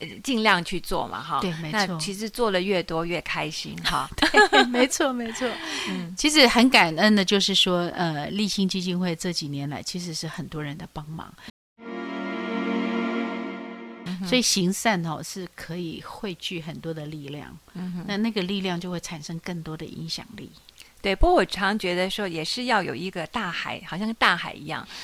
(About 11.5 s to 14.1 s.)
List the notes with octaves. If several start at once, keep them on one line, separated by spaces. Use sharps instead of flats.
G3 A#3 C#4 E4 F4 A#4